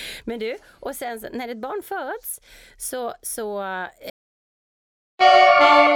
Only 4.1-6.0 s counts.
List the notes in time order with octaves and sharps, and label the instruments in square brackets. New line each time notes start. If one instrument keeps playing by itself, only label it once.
[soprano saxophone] F#4 [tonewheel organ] D5 F5 C#6
[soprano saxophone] D4